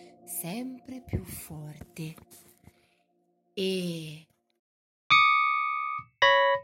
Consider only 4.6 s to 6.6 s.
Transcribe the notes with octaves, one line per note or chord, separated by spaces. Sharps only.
D6 D#6 C#7
C#5 B5 A#6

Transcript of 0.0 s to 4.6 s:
sempre più forte. E